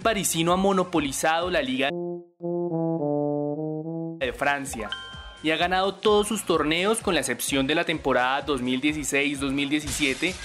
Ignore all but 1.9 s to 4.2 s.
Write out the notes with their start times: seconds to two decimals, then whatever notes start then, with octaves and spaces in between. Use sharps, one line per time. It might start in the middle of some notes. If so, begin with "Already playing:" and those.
Already playing: F3
2.42 F3
2.71 E3
2.99 D3
3.56 D#3
3.84 E3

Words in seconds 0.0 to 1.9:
parisino ha monopolizado la Liga